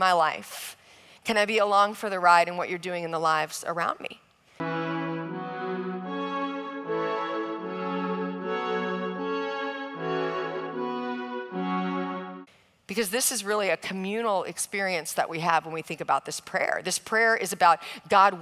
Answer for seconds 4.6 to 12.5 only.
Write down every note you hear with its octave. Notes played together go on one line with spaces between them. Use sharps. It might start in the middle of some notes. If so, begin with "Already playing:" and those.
Already playing: E3 C#4 E4 B4
F#3 B3 F#4
C#4 A4 C#5
E3 A3 E4 A4 C#5
F#3 C#4 A4 C#5
F#3 B3 A4 C#5
C#4 A4 C#5
E3 C#4 F#4 A4 C#5
B3 F#4 B4
F#3 C#4 F#4 C#5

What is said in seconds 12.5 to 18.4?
Because this is really a communal experience that we have when we think about this prayer. This prayer is about God